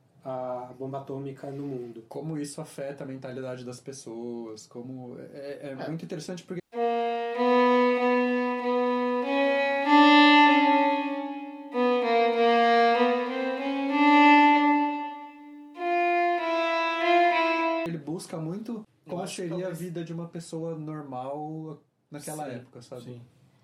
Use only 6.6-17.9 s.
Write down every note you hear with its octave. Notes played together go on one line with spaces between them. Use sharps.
A#3
B3
B3
B3
C#4
D4
C#4
B3
A#3
A#3
B3
C4
C#4
D4
F4
E4
F4
E4